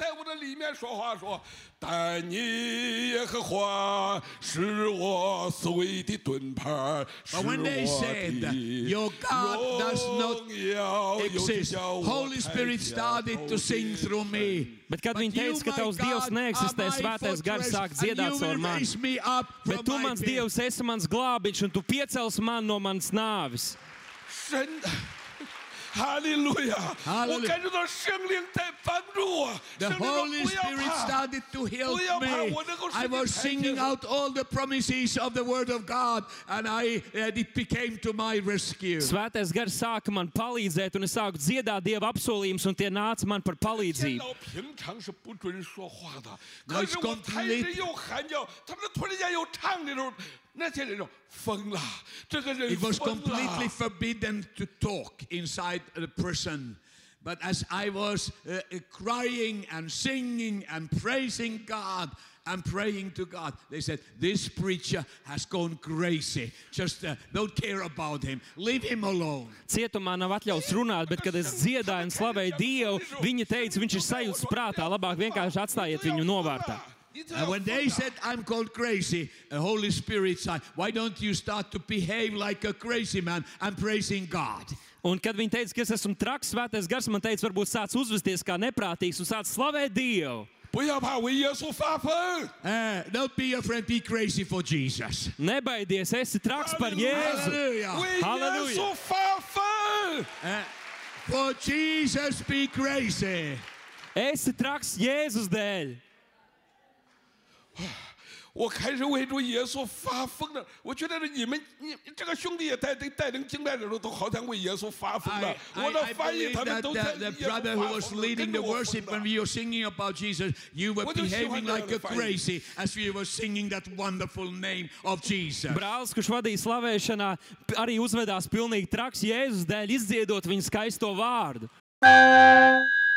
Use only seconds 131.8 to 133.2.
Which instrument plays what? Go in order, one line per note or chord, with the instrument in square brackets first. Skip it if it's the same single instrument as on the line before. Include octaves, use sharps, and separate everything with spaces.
[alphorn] C4 [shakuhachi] G5 [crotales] G6 G#6 F#7